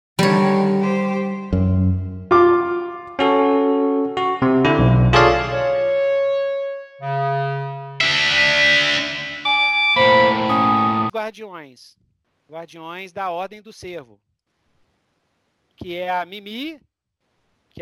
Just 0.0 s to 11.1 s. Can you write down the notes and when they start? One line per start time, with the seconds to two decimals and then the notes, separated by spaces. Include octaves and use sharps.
0.19 D3 D#3 G3 C#5
0.80 G4 C5
1.53 F#2
2.31 F4 D6
3.19 C#4 F#4 A4
4.17 F#4
4.42 C3
4.65 D3 E4
4.79 B1
5.13 F4 G#4 A4 C#5 D5 F5
5.52 C#5
7.01 C#3
8.01 D4 E5
9.45 G#5 D6
9.96 A2 A#3 C5 B5
10.49 C#4 D#6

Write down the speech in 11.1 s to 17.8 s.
guardiões. Guardiões da Ordem do Cervo. Que é a Mimi, que